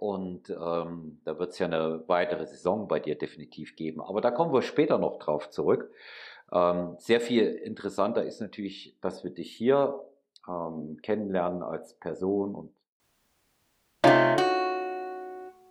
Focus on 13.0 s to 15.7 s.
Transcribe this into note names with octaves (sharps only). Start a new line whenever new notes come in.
C3 A3 C#4 D#4 F4
F#4